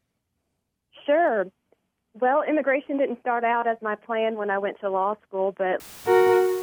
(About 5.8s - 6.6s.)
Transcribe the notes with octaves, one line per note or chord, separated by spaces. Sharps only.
F#4 A#4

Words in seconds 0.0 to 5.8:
Sure. Well, immigration didn't start out as my plan when I went to law school, but